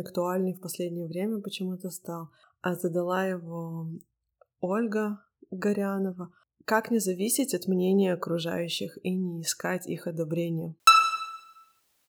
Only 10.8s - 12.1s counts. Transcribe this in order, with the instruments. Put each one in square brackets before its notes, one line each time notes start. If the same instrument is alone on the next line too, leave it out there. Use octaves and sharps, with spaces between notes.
[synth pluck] E6